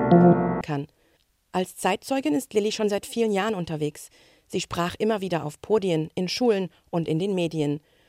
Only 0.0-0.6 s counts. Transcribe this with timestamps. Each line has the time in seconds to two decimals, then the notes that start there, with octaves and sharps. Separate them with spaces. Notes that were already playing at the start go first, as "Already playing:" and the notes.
Already playing: C2 B2 A3 D4
0.11 F3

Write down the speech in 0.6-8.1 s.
kann. Als Zeitzeugin ist Lilly schon seit vielen Jahren unterwegs. Sie sprach immer wieder auf Podien, in Schulen und in den Medien.